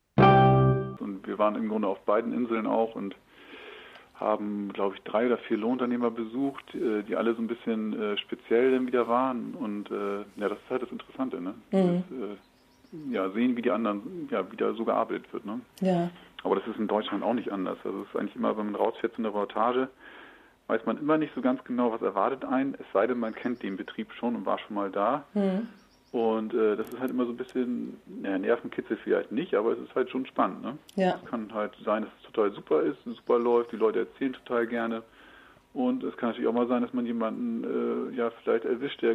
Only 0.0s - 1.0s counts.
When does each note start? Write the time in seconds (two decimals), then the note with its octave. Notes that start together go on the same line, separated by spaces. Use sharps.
0.18 C2 G3 G4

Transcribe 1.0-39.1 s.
Und wir waren im Grunde auf beiden Inseln auch und haben, glaube ich, drei oder vier Lohnunternehmer besucht, äh, die alle so ein bisschen äh, speziell dann wieder waren. Und äh, ja, das ist halt das Interessante, ne? Mhm. Das, ja, sehen, wie die anderen, ja, wie da so gearbeitet wird, ne? Ja. Aber das ist in Deutschland auch nicht anders. Also es ist eigentlich immer, wenn man rausfährt zu einer Reportage, weiß man immer nicht so ganz genau, was erwartet einen, es sei denn, man kennt den Betrieb schon und war schon mal da. Mhm. Und äh, das ist halt immer so ein bisschen, ja, Nervenkitzel vielleicht nicht, aber es ist halt schon spannend. Ne? Ja. Es kann halt sein, dass es total super ist, super läuft, die Leute erzählen total gerne. Und es kann natürlich auch mal sein, dass man jemanden äh, ja vielleicht erwischt, der